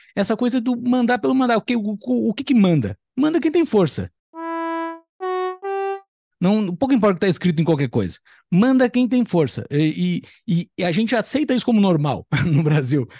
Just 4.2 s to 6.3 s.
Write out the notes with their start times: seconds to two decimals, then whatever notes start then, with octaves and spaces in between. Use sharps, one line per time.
4.36 E4
5.22 F#4
5.64 G4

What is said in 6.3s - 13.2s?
Não, pouco importa o que está escrito em qualquer coisa. Manda quem tem força. E, e, e, a gente aceita isso como normal no Brasil.